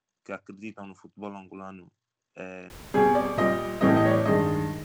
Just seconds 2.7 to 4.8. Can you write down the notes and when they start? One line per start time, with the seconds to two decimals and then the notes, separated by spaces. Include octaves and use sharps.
2.94 B2 G3 G#4
3.15 D5
3.37 A#2 G3 D#5
3.81 A2 E3 G3 D#5
3.97 D#5
4.05 C#5
4.11 D5
4.25 G2 D#3 G#3 D#5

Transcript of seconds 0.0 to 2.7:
que acreditam no futebol angolano. É